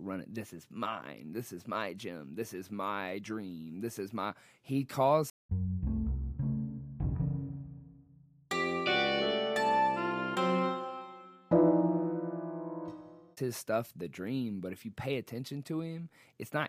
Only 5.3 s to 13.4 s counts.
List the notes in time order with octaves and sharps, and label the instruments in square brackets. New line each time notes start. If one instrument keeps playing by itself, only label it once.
[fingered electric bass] F#2
C2 A3
C2
C#3 A3
F#1 B1 E2 C#3
C#3 E3 C#4
[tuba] F2 [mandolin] G4
[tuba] C#2 [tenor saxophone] F#4 [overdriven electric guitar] D5
[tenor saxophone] A3
[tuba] C2 [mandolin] A5
[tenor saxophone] F4
[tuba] F#3 [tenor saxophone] C4 [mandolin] C5
[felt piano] E3 F3 D#4 B4 D5 E5